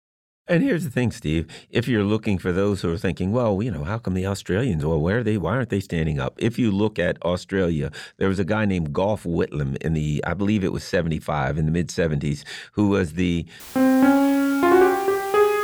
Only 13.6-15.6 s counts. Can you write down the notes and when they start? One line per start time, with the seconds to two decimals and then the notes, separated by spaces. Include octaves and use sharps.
13.76 C4
14.02 C#4
14.63 F4
14.71 F#4
14.81 G4
15.08 G4
15.34 G#4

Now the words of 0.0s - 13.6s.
And here's the thing, Steve. If you're looking for those who are thinking, well, you know, how come the Australians? Well, where are they? Why aren't they standing up? If you look at Australia, there was a guy named Gough Whitlam in the, I believe it was 75, in the mid 70s, who was the